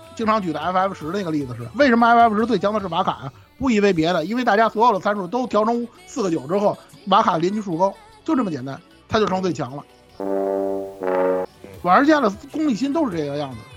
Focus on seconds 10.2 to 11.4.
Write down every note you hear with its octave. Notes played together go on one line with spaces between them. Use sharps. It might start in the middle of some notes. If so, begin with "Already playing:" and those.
Already playing: G2
F#2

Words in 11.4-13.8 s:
玩家的功利心都是这个样子。